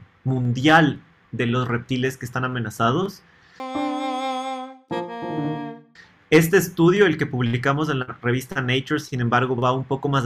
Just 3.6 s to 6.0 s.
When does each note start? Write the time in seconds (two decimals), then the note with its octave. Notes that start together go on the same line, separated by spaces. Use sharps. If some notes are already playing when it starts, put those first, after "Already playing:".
Already playing: C4
3.75 D4
4.91 F3 A#3
5.05 A#3
5.22 F3
5.30 D#3
5.37 D3
5.44 D#3
5.52 D3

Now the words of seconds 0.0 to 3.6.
mundial de los reptiles que están amenazados.